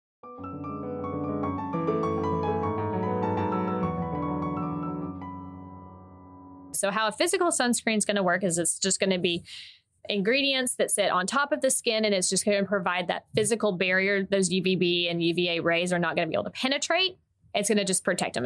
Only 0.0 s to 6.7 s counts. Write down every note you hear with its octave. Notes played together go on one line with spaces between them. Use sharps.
B3 D6
F#2
E6
D3
G#3 D6
B3
F#2
C#6
D3
G#3 D6
F#2 C#6
F#2 A5
E3 D6
A3 D6
F#2 C#6
F#2
B5
E3
A3 G#5
G#2 C#6
G#2
F#3
B3 B5
G#2 A5
G#2 A5
F#3 E6
B3 E6
E2 C#6
E2 B5
D3 B5
C#6
F#3
E2 C#6
E2 E6
D6
D3
F#3 E6
F#2 D6
B5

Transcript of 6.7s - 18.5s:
So, how a physical sunscreen is going to work is it's just going to be ingredients that sit on top of the skin and it's just going to provide that physical barrier. Those UVB and UVA rays are not going to be able to penetrate. It's going to just protect them.